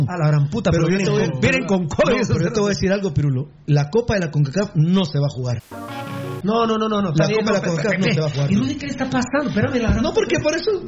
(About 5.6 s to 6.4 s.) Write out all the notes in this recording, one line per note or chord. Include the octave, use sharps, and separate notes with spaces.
G2 A#3 D4 D5
A#2 C#4 G#5
A2 C#3 F3 G3
F#4 A#4